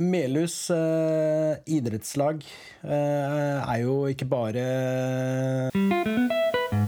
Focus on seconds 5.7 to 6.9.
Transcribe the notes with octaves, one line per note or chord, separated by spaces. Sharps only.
G3
F4
A3
B3
E5
B4
G#2